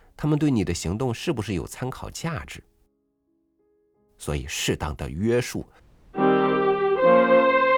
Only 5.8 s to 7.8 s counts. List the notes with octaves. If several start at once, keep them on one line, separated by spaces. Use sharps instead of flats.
D#3 G3 C4 G4
F3 A#3 C#4 C5